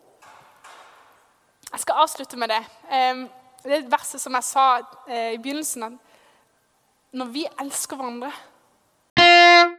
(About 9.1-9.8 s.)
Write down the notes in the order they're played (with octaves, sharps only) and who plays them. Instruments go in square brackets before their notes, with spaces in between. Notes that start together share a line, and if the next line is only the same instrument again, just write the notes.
[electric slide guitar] F4